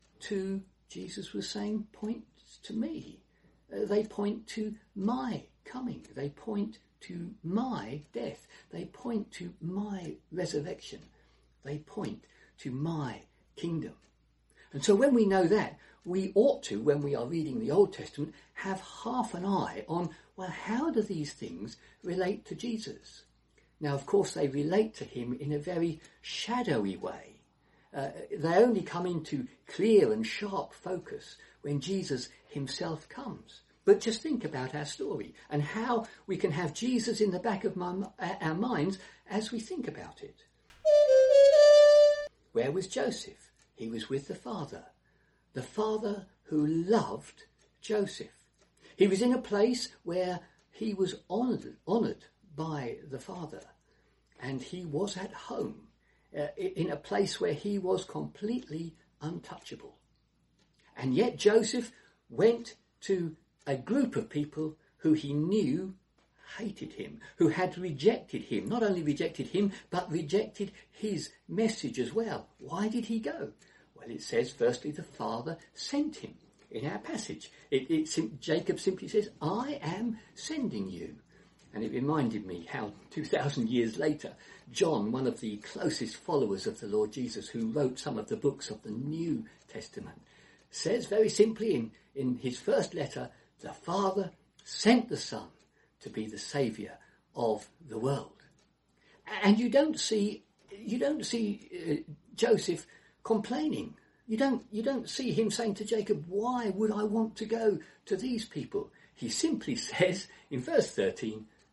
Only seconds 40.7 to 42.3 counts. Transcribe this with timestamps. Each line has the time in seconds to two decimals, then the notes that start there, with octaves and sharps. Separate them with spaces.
40.85 D#5
40.89 D5
41.07 C5
41.29 D5
41.32 C#5
41.52 D#5
41.56 D5